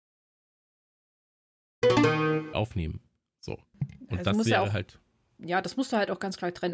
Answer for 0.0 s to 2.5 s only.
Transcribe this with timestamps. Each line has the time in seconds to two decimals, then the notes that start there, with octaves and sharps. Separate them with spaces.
1.83 B3
1.90 F#3
1.97 D4
2.04 D#3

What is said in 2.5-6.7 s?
aufnehmen. So. Und also das wäre ja halt ja, das musst du halt auch ganz klar trennen.